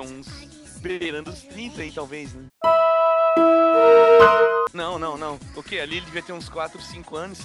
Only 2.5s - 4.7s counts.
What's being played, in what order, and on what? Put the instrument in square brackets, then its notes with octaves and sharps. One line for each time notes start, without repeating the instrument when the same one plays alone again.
[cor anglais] E5 [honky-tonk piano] B5
[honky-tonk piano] E4
[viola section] A#4
[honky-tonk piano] C6 D#6 F#6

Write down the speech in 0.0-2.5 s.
Uns. Beirando os 30 aí, talvez, né?